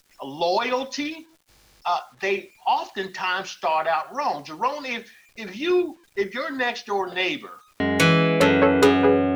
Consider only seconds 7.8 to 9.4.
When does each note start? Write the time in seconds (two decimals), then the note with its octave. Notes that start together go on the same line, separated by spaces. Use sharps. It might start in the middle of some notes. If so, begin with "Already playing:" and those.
Already playing: F#2 G#3
8.00 E3
8.40 F#2 A4 C#5
8.62 A4 C#5
8.82 F#2 G#4 B4
9.03 G#4 B4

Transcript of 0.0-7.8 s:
loyalty, uh, they oftentimes start out wrong. Jerome, if if you if your next door neighbor